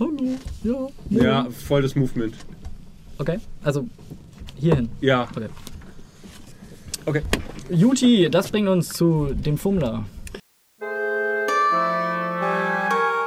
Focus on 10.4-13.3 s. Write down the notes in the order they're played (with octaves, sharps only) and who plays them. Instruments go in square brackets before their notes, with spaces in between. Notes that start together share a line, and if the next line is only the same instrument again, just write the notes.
[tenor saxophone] A3 [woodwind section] G#4 C5
[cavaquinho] D5
[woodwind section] F3 A3 [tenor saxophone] E4
[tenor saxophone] G3 [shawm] G#5
[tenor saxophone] A#4 [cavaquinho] C#6